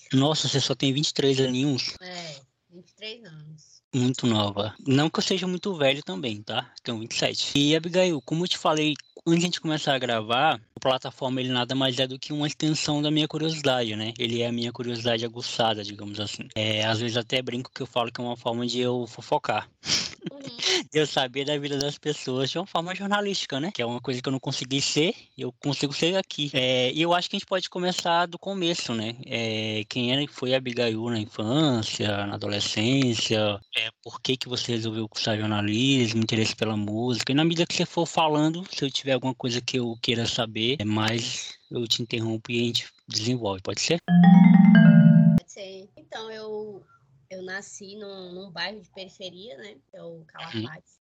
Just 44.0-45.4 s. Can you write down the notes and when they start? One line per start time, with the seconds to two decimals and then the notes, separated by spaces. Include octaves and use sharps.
44.08 F3
44.24 G3
44.34 A#3
44.44 A3
44.54 G3
44.65 A3
44.75 E3
44.85 D3